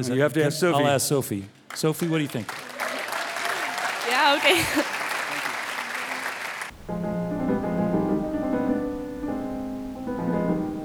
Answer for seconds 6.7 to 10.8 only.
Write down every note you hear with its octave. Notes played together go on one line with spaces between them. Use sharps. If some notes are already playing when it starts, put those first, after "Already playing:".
F3 G#3
F3 G#3
D4
C4
G3 B3
F3 G#3
F3 G#3
D#3 G3
D#3 G3
D#4
D4
C4
B3 D4
B3 D4
D4
G#3 C4
C4
B3
F3 G#3
B3
F3 G#3
D#3 G3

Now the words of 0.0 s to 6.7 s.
Is You have to ask Sophie. I'll ask Sophie. Sophie, what do you think? Yeah, okay.